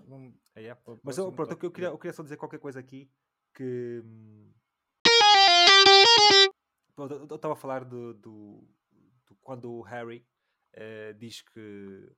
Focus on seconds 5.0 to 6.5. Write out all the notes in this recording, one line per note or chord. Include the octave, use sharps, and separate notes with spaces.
A#4
G#4
G4
F4
G4
G4
A#4
G#4
G4